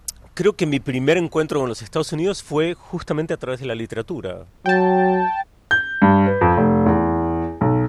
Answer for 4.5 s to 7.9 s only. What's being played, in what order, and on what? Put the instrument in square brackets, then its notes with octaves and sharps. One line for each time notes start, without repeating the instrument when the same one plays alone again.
[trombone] F#3 [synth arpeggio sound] G5 A5
[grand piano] G6
G2
B4
F2
F1
E2
B1